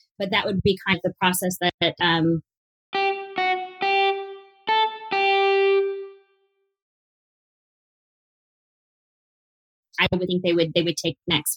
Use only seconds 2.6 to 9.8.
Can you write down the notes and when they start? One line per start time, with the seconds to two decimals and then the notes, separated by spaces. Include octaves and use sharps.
2.95 G4
3.38 F#4
3.82 G4
4.69 A4
5.12 G4